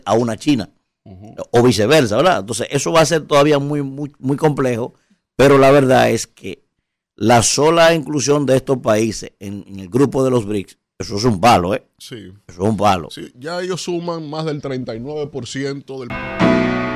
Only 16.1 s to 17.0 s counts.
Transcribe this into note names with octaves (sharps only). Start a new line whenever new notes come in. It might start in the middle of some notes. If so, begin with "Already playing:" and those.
Already playing: C2 B2 C4
B1 B2 A3 E4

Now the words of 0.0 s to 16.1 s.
a una China. O viceversa, ¿verdad? Entonces, eso va a ser todavía muy, muy, muy complejo, pero la verdad es que la sola inclusión de estos países en, el grupo de los BRICS, eso es un palo, ¿eh? Sí. Eso es un palo. Sí, ya ellos suman más del 39% del